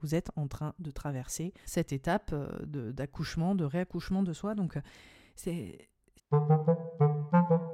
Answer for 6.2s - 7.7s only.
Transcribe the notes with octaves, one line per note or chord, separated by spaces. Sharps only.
D3
D#3
E3
D3
F3
E3